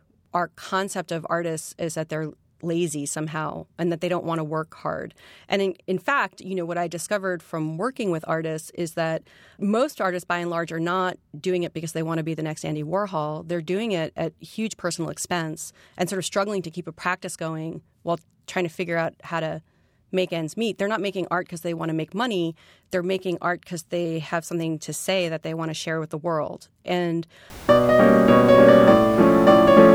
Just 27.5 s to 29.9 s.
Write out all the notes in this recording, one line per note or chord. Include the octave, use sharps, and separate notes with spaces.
B2 D5
D#5
G3 A#3 C#4
B2 C#5
C#5
G3 A#3 C#4
D5
A2 D5
F3 A3 C#4
A2 D5
C#5
F3 A3 C#4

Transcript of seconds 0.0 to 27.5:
our concept of artists is that they're lazy somehow and that they don't want to work hard. And in, in, fact, you know, what I discovered from working with artists is that most artists by and large are not doing it because they want to be the next Andy Warhol. They're doing it at huge personal expense and sort of struggling to keep a practice going while trying to figure out how to make ends meet. They're not making art because they want to make money. They're making art because they have something to say that they want to share with the world. And